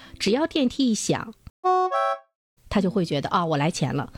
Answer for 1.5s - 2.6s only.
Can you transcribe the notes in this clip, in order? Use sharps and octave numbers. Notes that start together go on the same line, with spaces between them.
F#4
C#5 E5 G5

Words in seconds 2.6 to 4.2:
他就会觉得啊，我来钱了。